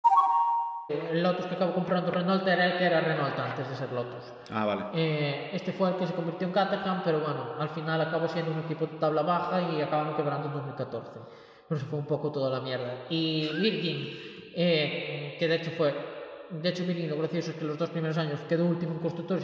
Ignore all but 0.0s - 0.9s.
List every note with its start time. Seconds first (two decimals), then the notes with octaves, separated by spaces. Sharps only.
0.04 A#5
0.10 G5
0.16 C#6
0.22 G5
0.28 A#5